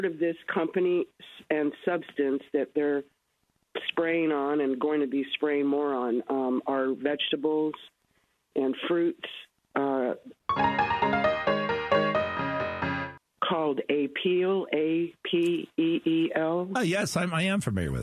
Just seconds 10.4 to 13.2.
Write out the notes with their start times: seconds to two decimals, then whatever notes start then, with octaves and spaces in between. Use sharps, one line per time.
10.49 C#6
10.56 C#3 G#3 G#5
10.64 A#5
10.79 D#2 G#5
10.90 A#5
11.02 C#3 G#3 A#5
11.13 F5
11.24 D#2 D#5
11.47 D#3 G#3 C#5
11.69 D#2 A#4
11.92 D#3 G#3 C#5
12.15 F1 D#5
12.36 F2 C#3
12.59 F1
12.82 F2 C#3